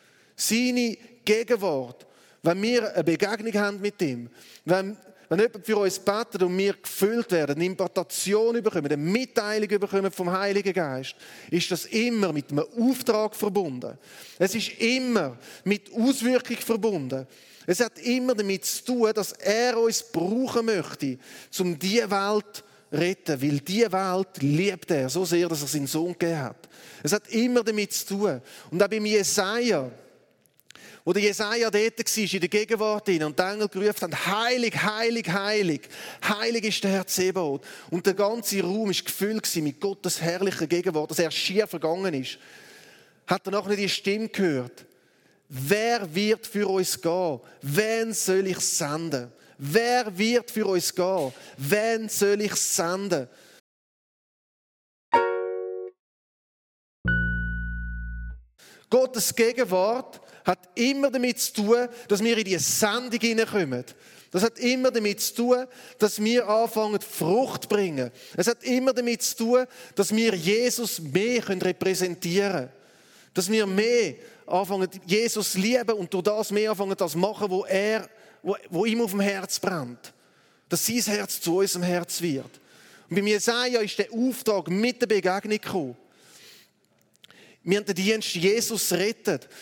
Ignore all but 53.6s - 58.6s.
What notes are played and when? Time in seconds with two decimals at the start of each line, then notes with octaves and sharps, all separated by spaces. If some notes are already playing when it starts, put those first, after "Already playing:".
55.14 F#4 A#4 C#5 A#5
57.05 A#1 F#6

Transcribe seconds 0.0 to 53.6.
Seine Gegenwart, wenn wir eine Begegnung haben mit ihm, wenn wenn jemand für uns betet und wir gefüllt werden, eine Impartation bekommen, eine Mitteilung bekommen vom Heiligen Geist, ist das immer mit einem Auftrag verbunden. Es ist immer mit Auswirkung verbunden. Es hat immer damit zu tun, dass er uns brauchen möchte, um diese Welt zu retten, weil diese Welt liebt er so sehr, dass er seinen Sohn gegeben hat. Es hat immer damit zu tun. Und auch beim Jesaja, wo der Jesaja dort war, in der Gegenwart und die Engel gerufen haben, heilig, heilig, heilig, heilig ist der Herr Zebaoth. Und der ganze Raum ist gefüllt mit Gottes herrlicher Gegenwart, dass er schier vergangen ist. Hat er noch nicht die Stimme gehört? Wer wird für uns gehen? Wen soll ich senden? Wer wird für uns gehen? Wen soll ich senden?